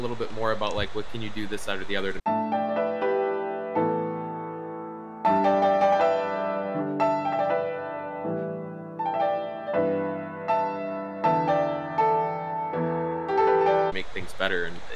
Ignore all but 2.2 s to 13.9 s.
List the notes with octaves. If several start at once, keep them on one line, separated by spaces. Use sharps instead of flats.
A2 A3 D4 E5 A5
D5 G5
D5
B4 E5
G4 B4
A2 E3 B3 E4 A4
G2 G3 D4 E5 A5
D5 G5
D5 G5
D5 G5
G5
B4 E5
D3 G3 D4
E5 A5
G5
E5
D5 G5
B4 E5
A2 E3 G3 E4
A5
G5
E5
D5 G5
D5
G2 E3 B3 B4 E5
E5 A5
E2 D3 B3 E4 E5 A5
D5 G5
A4
E2 E3 B3 E4
G4
A4
G4 B4
A5
D5 G5